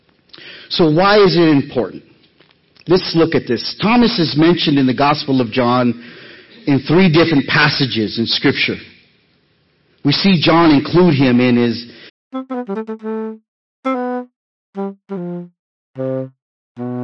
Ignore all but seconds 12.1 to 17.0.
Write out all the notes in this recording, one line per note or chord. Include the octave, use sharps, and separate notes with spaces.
C4
C4
B3
G3
A3
A3
A3
C4
B3
G3
G3
F3
C3
B2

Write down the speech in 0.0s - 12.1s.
So why is it important? Let's look at this. Thomas is mentioned in the Gospel of John in three different passages in Scripture. We see John include him in his,